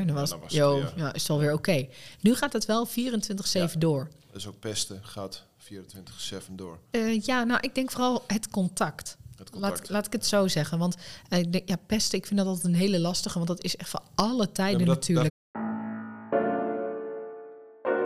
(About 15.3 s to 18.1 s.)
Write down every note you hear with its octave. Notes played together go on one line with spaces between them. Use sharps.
A1
F#3 A3 C#4 D4 F4
D4 F#4 A#4 C5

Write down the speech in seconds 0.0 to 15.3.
En dan was, dan was yo, het weer- ja, is het alweer oké. Nu gaat het wel 24-7 Ja. door. is ook pesten. Gaat 24-7 door. Eh, ja, nou, ik denk vooral het contact. Het contact. Laat, laat ik het zo zeggen. Want eh, ik denk, ja, pesten, ik vind dat altijd een hele lastige. Want dat is echt van alle Ja, tijden dat, natuurlijk.